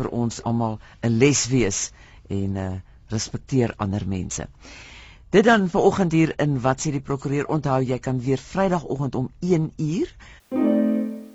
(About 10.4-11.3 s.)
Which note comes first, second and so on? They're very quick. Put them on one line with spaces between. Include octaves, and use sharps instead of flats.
C4 D#4 A3 D5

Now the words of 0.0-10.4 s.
vir ons almal 'n les wees en uh respekteer ander mense. Dit dan vanoggend hier in wat sê die prokureur onthou jy kan weer Vrydagoggend om 1 uur